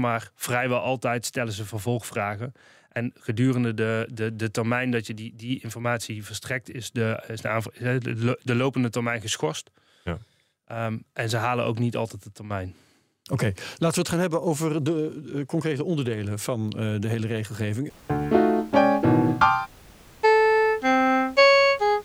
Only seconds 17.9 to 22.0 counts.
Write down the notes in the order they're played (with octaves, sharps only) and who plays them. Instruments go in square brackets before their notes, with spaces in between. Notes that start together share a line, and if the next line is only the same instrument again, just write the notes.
[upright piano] D2
A3 D#4 F4 F#4
G#3 C#4 C#5 D5 G5 G#5
A1 B2 D#3 E3
G5 A5 C6 D6 D#6 F6
[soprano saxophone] A4
C4
C#5
G#4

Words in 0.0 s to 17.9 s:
Maar vrijwel altijd stellen ze vervolgvragen. En gedurende de, de, de termijn dat je die, die informatie verstrekt, is de, is de, de, lopende termijn geschorst. Ja. Um, en ze halen ook niet altijd de termijn. Oké, laten we het gaan hebben over de, concrete onderdelen van uh, de hele regelgeving.